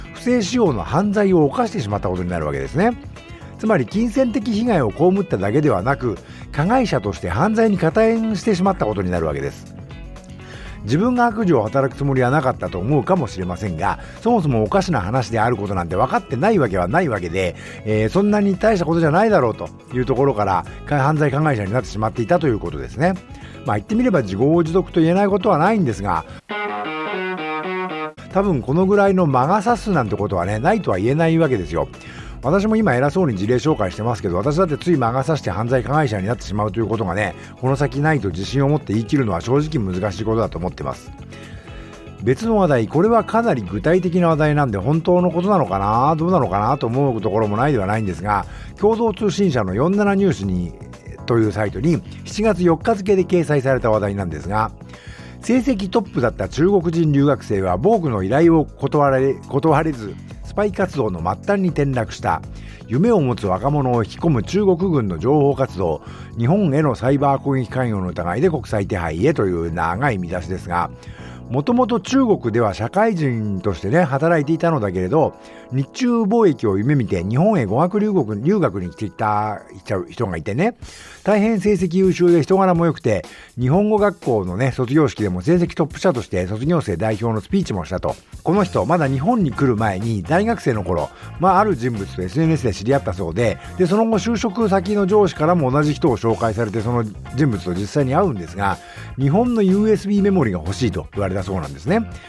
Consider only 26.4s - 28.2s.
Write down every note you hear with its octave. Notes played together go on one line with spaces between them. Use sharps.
G#3
G#2
D#3
G#3
F#3
D#3
F#3
D#3